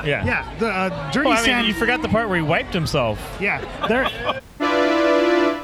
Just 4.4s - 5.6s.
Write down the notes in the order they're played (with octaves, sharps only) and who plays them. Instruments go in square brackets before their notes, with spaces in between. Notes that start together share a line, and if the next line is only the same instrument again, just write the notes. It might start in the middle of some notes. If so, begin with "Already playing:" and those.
[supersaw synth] D4 E4 F4 B4 D5 E5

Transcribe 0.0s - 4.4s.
Yeah. yeah. The uh, Dirty Well, I mean, San- you forgot the part where he wiped himself. Yeah, there,